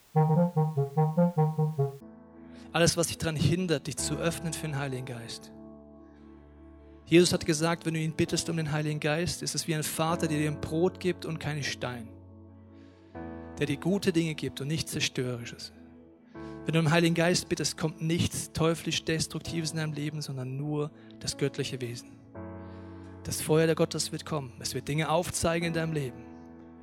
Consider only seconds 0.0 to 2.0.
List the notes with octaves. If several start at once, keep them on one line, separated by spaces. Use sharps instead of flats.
D#3
D#3
F3
D#3
C#3
D#3
F3
D#3
D#3
C#3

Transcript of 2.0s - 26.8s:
alles, was dich daran hindert, dich zu öffnen für den Heiligen Geist. Jesus hat gesagt, wenn du ihn bittest um den Heiligen Geist, ist es wie ein Vater, der dir ein Brot gibt und keine Stein, der dir gute Dinge gibt und nichts Zerstörerisches. Wenn du um den Heiligen Geist bittest, kommt nichts teuflisch Destruktives in deinem Leben, sondern nur das göttliche Wesen. Das Feuer der Gottes wird kommen. Es wird Dinge aufzeigen in deinem Leben.